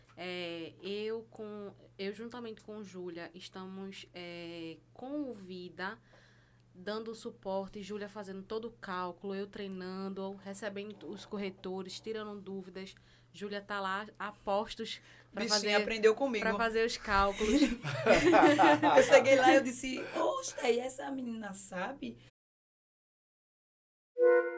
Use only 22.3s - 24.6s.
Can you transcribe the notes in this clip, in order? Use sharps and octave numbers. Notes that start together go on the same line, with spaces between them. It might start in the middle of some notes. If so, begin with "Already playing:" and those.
F4 A#4 B4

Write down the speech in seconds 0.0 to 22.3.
É, eu, com, eu, juntamente com Júlia, estamos é, com o Vida, dando suporte, Júlia fazendo todo o cálculo, eu treinando, recebendo os corretores, tirando dúvidas. Júlia tá lá a postos para fazer, aprendeu comigo. pra fazer os cálculos. Eu cheguei lá e eu disse, oxe, e essa menina sabe?